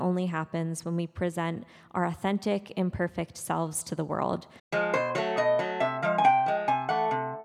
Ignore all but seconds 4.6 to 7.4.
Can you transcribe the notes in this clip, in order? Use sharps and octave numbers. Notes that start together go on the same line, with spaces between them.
F3 G#3
B2 C5
F#3 A3 C#5
B2 D#5
F#3 A3
C3 E5
F3 G#3 F5
G#5
C3 G5
F3 G#3
C3 G#5
E3 A3 F#5
C3